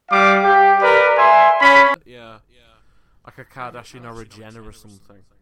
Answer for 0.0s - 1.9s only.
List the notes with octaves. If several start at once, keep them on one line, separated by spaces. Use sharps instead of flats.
G3 F5 D6
G4
A#4 B4 D5
E5 G#5 C6
C#4 B5